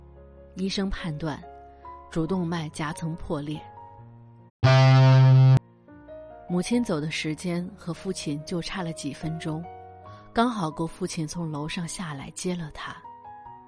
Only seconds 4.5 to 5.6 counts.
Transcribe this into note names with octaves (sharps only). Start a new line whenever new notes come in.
C3 E5